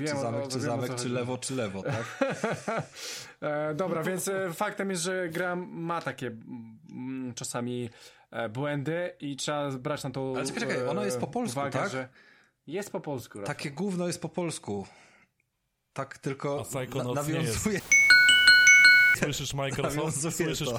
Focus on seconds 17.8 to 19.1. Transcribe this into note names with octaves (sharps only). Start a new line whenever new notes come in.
C#7
F#6
F#7
F#6
C#7
F#6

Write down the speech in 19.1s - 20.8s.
Słyszysz Microsoft? Słyszysz to.